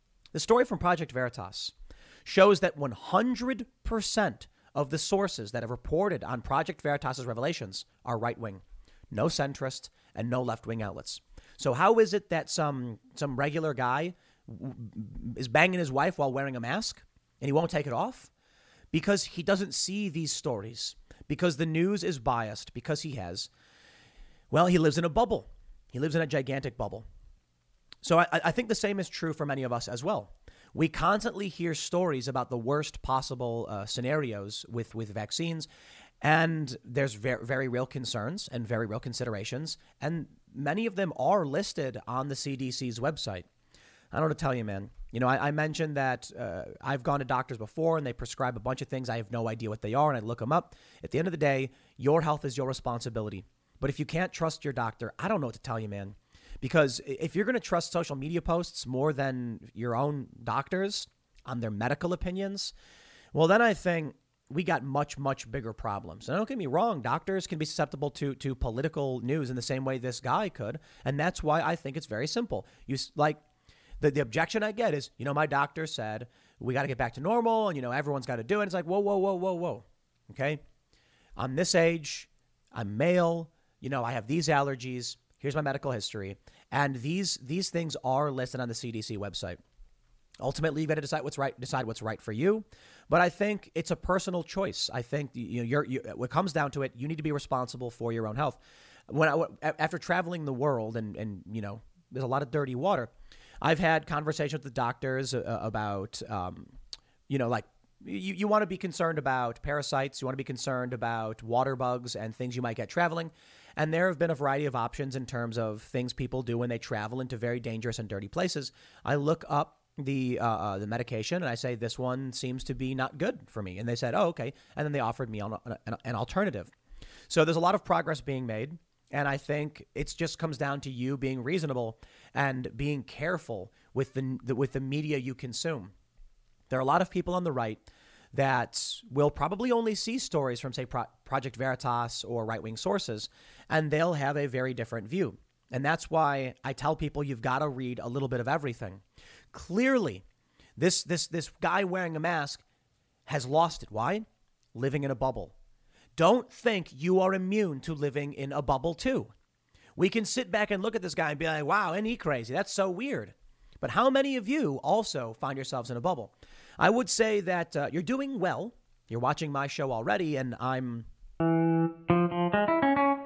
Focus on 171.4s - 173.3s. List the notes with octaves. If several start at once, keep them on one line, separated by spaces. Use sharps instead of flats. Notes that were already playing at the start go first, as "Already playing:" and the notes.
Already playing: E3
F3
F3
G#3
E4
C#4
C#4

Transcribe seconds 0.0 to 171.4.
The story from Project Veritas shows that 100% of the sources that have reported on Project Veritas's revelations are right wing, no centrist, and no left wing outlets. So how is it that some some regular guy is banging his wife while wearing a mask and he won't take it off? Because he doesn't see these stories. Because the news is biased. Because he has, well, he lives in a bubble. He lives in a gigantic bubble. So I, I think the same is true for many of us as well. We constantly hear stories about the worst possible uh, scenarios with, with vaccines, and there's very, very real concerns and very real considerations, and many of them are listed on the CDC's website. I don't know to tell you, man. You know, I, I mentioned that uh, I've gone to doctors before and they prescribe a bunch of things. I have no idea what they are, and I look them up. At the end of the day, your health is your responsibility. But if you can't trust your doctor, I don't know what to tell you, man. Because if you're going to trust social media posts more than your own doctors on their medical opinions, well, then I think we got much, much bigger problems. And don't get me wrong, doctors can be susceptible to, to political news in the same way this guy could. And that's why I think it's very simple. You like the, the objection I get is, you know, my doctor said we got to get back to normal and, you know, everyone's got to do it. It's like, whoa, whoa, whoa, whoa, whoa. Okay. I'm this age. I'm male. You know, I have these allergies. Here's my medical history. And these these things are listed on the CDC website. Ultimately, you got to decide what's right. Decide what's right for you. But I think it's a personal choice. I think you know, you're, you, what comes down to it, you need to be responsible for your own health. When I, after traveling the world, and and you know, there's a lot of dirty water. I've had conversations with doctors uh, about, um, you know, like you, you want to be concerned about parasites. You want to be concerned about water bugs and things you might get traveling. And there have been a variety of options in terms of things people do when they travel into very dangerous and dirty places. I look up the uh, uh, the medication and I say this one seems to be not good for me, and they said, "Oh, okay," and then they offered me an, an, an alternative. So there's a lot of progress being made. And I think it just comes down to you being reasonable and being careful with the with the media you consume. There are a lot of people on the right that will probably only see stories from, say, Pro- Project Veritas or right wing sources, and they'll have a very different view. And that's why I tell people you've got to read a little bit of everything. Clearly, this, this, this guy wearing a mask has lost it. Why? Living in a bubble. Don't think you are immune to living in a bubble, too. We can sit back and look at this guy and be like, wow, ain't he crazy? That's so weird. But how many of you also find yourselves in a bubble? I would say that uh, you're doing well. You're watching my show already, and I'm